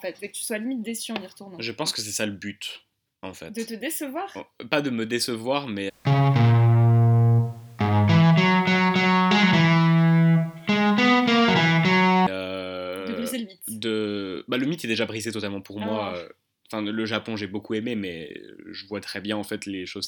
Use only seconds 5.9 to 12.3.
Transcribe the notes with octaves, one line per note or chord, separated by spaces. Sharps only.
C#3
A#2
G#2
E3
F#3
F#3
F#3
G#3
F#3
E3
G#3
B3
A#3
F#3
E3
F#3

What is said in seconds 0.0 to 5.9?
fait, et que tu sois limite déçu en y retournant? Je pense que c'est ça le but, en fait. De te décevoir? Bon, Pas de me décevoir, mais...